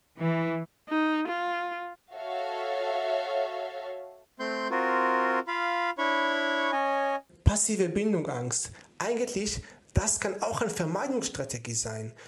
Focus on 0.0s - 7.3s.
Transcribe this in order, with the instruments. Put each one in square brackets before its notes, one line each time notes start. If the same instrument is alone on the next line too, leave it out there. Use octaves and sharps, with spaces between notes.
[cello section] E3
[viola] D#4
F4
[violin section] F#4 A4 C#5 E5 F5
[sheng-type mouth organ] A3 C4 C6 G6
C4 F4 F#4 A#4
F4 F5 B5
D4 E4 C#5 B5 C#6
C#4 C#5 D#5 G#5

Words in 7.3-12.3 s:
passive Bindungsangst. Eigentlich das kann auch eine Vermeidungsstrategie sein.